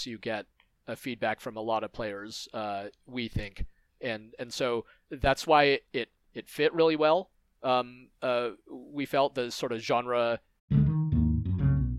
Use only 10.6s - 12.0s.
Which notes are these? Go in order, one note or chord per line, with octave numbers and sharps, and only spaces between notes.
C#2 D3 G3 G#3
D#3
D#2 G#2 D#3 A#3
F#2
F1 C2 F#2 C#3
B1